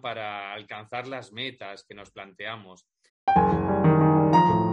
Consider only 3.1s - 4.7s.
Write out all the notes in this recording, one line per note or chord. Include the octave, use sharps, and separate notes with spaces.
G5
F#1 G#5
F#1
G3
D#3
D#3
G3
F3 A#5
A2